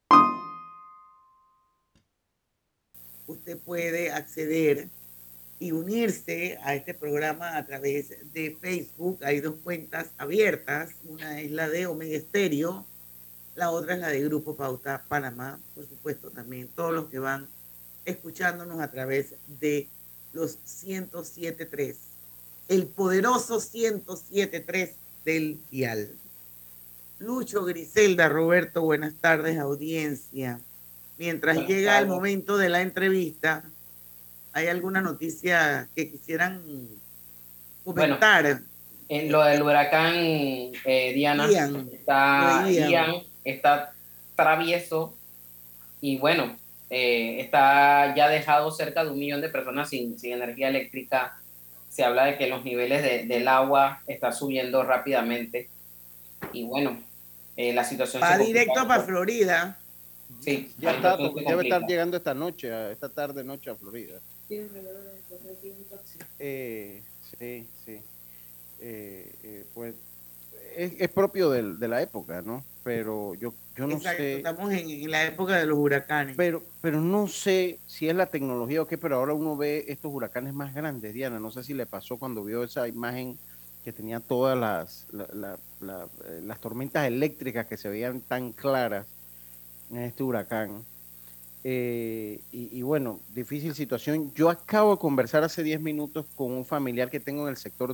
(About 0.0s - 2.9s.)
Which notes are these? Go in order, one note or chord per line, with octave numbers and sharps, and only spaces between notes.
C6 D#6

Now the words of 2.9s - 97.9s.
Usted puede acceder y unirse a este programa a través de Facebook. Hay dos cuentas abiertas. Una es la de Omega Estéreo, la otra es la de Grupo Pauta Panamá. Por supuesto, también todos los que van escuchándonos a través de los 107.3, el poderoso 107.3 del dial. Lucho, Griselda, Roberto, buenas tardes, audiencia. Mientras Buenas llega el momento de la entrevista, ¿hay alguna noticia que quisieran comentar? En lo del huracán eh, Diana Ian. está Ian. Ian está travieso y bueno, eh, está ya dejado cerca de un millón de personas sin, sin energía eléctrica. Se habla de que los niveles de- del agua está subiendo rápidamente y bueno, eh, la situación Va se directo para Florida. Sí, Ya está, situación se debe estar llegando esta noche, a- esta tarde noche a Florida. Eh, sí, sí. Eh, eh, pues es, es propio del- de la época, ¿no? Pero yo, yo no Exacto, sé. estamos en, en la época de los huracanes. Pero, pero no sé si es la tecnología o qué, pero ahora uno ve estos huracanes más grandes, Diana. No sé si le pasó cuando vio esa imagen que tenía todas las, las tormentas eléctricas que se veían tan claras en este huracán. Eh, y, bueno, difícil situación. Yo acabo de conversar hace 10 minutos con un familiar que tengo en el sector